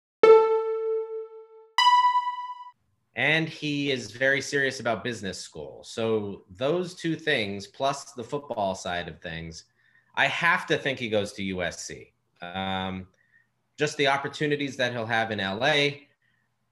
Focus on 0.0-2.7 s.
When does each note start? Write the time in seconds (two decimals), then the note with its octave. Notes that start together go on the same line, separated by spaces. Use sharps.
0.23 A4
1.78 B5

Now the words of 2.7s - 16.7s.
And he is very serious about business school. So, those two things, plus the football side of things, I have to think he goes to USC. Um, just the opportunities that he'll have in LA,